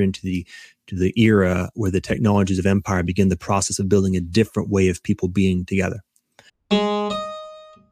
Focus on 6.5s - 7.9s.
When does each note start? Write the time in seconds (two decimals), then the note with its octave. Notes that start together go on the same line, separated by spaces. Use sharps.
6.71 G#3
7.10 D#5